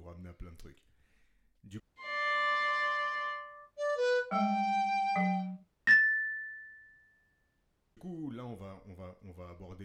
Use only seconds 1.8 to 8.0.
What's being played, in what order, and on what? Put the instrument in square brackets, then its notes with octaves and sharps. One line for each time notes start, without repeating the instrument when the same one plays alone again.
[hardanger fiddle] D5 C6
[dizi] D5
B4
[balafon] G3 G#3 [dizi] G5
[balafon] F#3
[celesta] A6 A#6